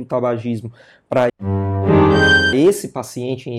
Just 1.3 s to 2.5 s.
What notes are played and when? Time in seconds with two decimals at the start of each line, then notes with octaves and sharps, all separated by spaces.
1.44 G2
1.86 F2 D#3 G3 G#3 D4
2.17 G6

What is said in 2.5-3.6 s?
esse paciente em